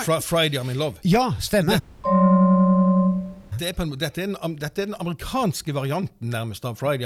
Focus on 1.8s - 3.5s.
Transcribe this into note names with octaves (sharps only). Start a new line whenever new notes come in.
F#3 G3 C#5 D5 C6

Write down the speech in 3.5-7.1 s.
Dette er, på en, dette, er den, dette er den amerikanske varianten nærmest av 'Friday